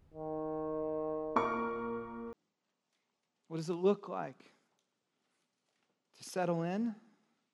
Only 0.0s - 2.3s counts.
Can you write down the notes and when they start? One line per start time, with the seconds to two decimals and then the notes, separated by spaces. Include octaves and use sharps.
0.14 D#3
1.36 A#2 A#4 C#6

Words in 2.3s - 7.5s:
What does it look like? To settle in,